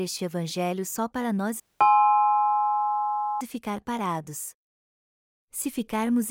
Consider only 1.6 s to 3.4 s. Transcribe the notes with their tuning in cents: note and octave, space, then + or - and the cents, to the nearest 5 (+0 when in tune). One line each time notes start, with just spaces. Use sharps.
G#5 +10 C6 +0 E6 +0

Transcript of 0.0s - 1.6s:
este Evangelho só para nós